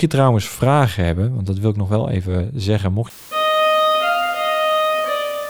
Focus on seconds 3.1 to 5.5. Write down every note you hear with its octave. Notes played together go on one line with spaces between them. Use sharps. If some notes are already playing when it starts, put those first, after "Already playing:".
D#5
F5
D#5
D5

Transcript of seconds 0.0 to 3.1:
je trouwens vragen hebben, want dat wil ik nog wel even zeggen. Mocht